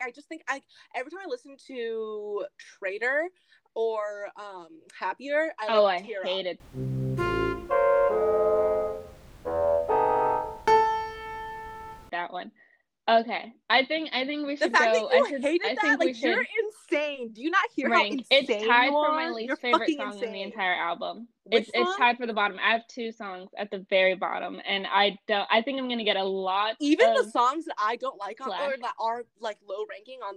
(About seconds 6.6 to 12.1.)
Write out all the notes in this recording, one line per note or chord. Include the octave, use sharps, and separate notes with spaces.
C2 C3
A1 F4
F4 A#4 C5 C#5
F2 G#3
E2
C3 B3 D#4 G#4 A4
A4